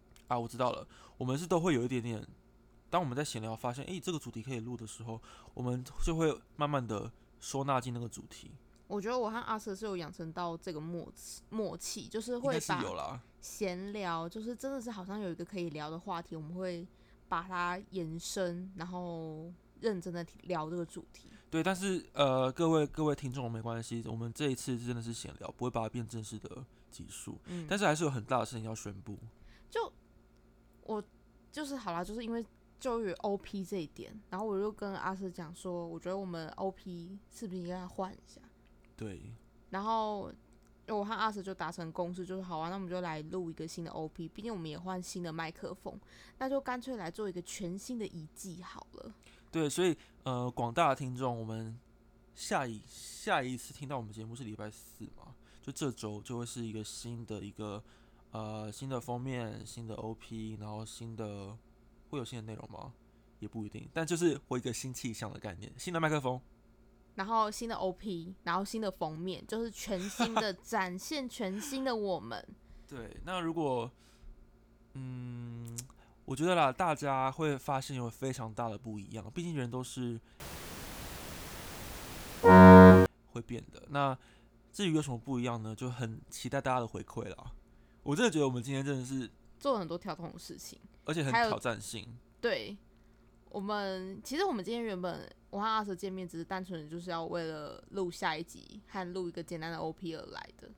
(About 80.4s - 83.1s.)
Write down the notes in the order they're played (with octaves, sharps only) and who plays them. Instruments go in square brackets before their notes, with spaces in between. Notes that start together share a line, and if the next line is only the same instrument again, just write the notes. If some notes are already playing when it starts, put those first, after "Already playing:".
[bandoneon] F#2 [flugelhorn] A#4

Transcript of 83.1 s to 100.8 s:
会变的。那至于有什么不一样呢？就很期待大家的回馈啦。我真的觉得我们今天真的是做了很多跳动的事情，而且很挑战性。对。我们其实我们今天原本我和阿 Sir 见面，只是单纯的就是要为了录下一集和录一个简单的 OP 而来的。